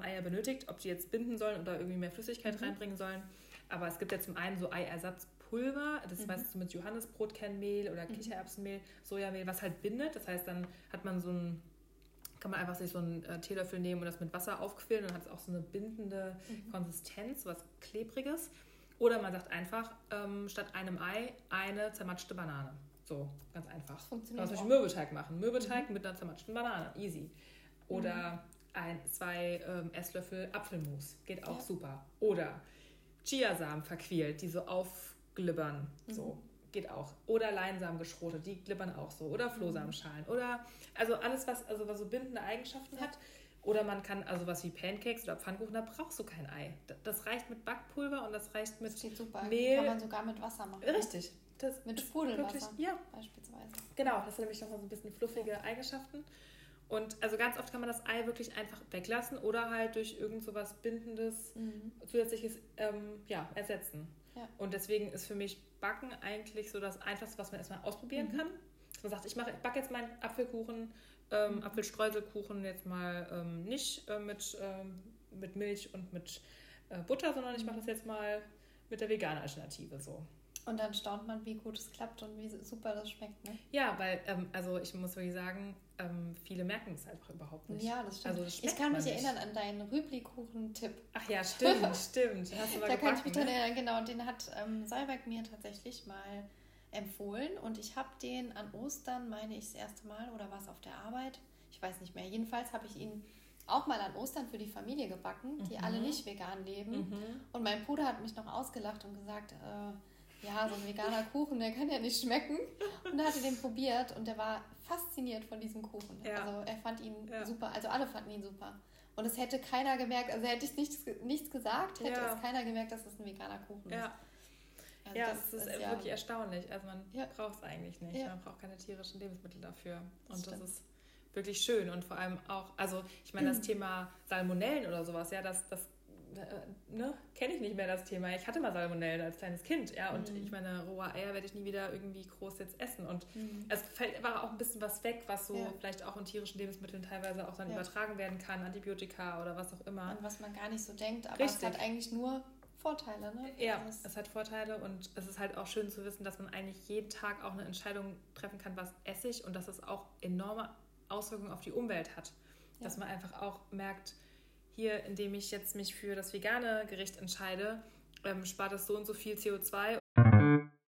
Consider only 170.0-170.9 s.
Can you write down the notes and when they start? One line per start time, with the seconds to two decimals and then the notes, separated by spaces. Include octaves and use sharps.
170.18 A#2
170.25 A2
170.32 G#2
170.40 D3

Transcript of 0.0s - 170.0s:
Eier benötigt, ob die jetzt binden sollen oder irgendwie mehr Flüssigkeit mhm. reinbringen sollen. Aber es gibt ja zum einen so Eiersatzpulver, das mhm. weißt du mit Johannesbrotkernmehl oder mhm. Kichererbsenmehl, Sojamehl, was halt bindet. Das heißt, dann hat man so ein kann man einfach sich so einen äh, Teelöffel nehmen und das mit Wasser aufquillen und hat es auch so eine bindende mhm. Konsistenz, was klebriges. Oder man sagt einfach, ähm, statt einem Ei eine zermatschte Banane. So, ganz einfach. Funktioniert man kann Mürbeteig machen. Mürbeteig mhm. mit einer zermatschten Banane. Easy. Oder mhm. ein, zwei ähm, Esslöffel Apfelmus. Geht auch ja. super. Oder Chiasamen verquält, die so aufglibbern. So mhm geht auch. Oder Leinsamen geschrotet, die glibbern auch so. Oder Flohsamenschalen. Oder also alles, was, also was so bindende Eigenschaften ja. hat. Oder man kann, also was wie Pancakes oder Pfannkuchen, da brauchst du kein Ei. Das reicht mit Backpulver und das reicht mit das. Mehl. Kann man sogar mit Wasser machen. Richtig. Das mit Sprudelwasser ja. beispielsweise. Genau, das hat nämlich noch so ein bisschen fluffige ja. Eigenschaften. Und also ganz oft kann man das Ei wirklich einfach weglassen oder halt durch irgend so was Bindendes, mhm. zusätzliches ähm, ja, ersetzen. Ja. Und deswegen ist für mich Backen eigentlich so das Einfachste, was man erstmal ausprobieren mhm. kann. Dass man sagt, ich, mache, ich backe jetzt meinen Apfelkuchen, ähm, mhm. Apfelstreuselkuchen jetzt mal ähm, nicht äh, mit, ähm, mit Milch und mit äh, Butter, sondern ich mache das jetzt mal mit der veganen Alternative so. Und dann staunt man, wie gut es klappt und wie super das schmeckt, ne? Ja, weil, ähm, also ich muss wirklich sagen, ähm, viele merken es einfach überhaupt nicht. Ja, das stimmt. Also das ich kann mich nicht. erinnern an deinen Rübli-Kuchen-Tipp. Ach ja, stimmt, stimmt. Hast du mal da gebacken, kann ich mich ne? erinnern, genau. Und den hat ähm, Salberg mir tatsächlich mal empfohlen. Und ich habe den an Ostern, meine ich, das erste Mal, oder war es auf der Arbeit? Ich weiß nicht mehr. Jedenfalls habe ich ihn auch mal an Ostern für die Familie gebacken, die mhm. alle nicht vegan leben. Mhm. Und mein Bruder hat mich noch ausgelacht und gesagt, äh, ja, so ein veganer Kuchen, der kann ja nicht schmecken. Und er den probiert und der war fasziniert von diesem Kuchen. Ja. Also er fand ihn ja. super, also alle fanden ihn super. Und es hätte keiner gemerkt, also hätte ich nichts, nichts gesagt, hätte ja. es keiner gemerkt, dass es ein veganer Kuchen ist. Also ja, das, das ist, ist wirklich erstaunlich. Also man braucht es eigentlich nicht. Man braucht keine tierischen Lebensmittel dafür. Und stimmt. das ist wirklich schön und vor allem auch, also ich meine, das Thema Salmonellen oder sowas, ja, das, das ne, kenne ich nicht mehr das Thema. Ich hatte mal Salmonellen als kleines Kind, ja, und mhm. ich meine, rohe Eier werde ich nie wieder irgendwie groß jetzt essen. Und mhm. es fällt war auch ein bisschen was weg, was so ja. vielleicht auch in tierischen Lebensmitteln teilweise auch dann ja. übertragen werden kann, Antibiotika oder was auch immer. An was man gar nicht so denkt, aber Richtig. es hat eigentlich nur Vorteile, ne? Ja, also es hat Vorteile und es ist halt auch schön zu wissen, dass man eigentlich jeden Tag auch eine Entscheidung treffen kann, was esse ich und dass es auch enorme Auswirkungen auf die Umwelt hat. Ja. Dass man einfach auch merkt, hier, indem ich jetzt mich für das vegane Gericht entscheide, ähm, spart es so und so viel CO2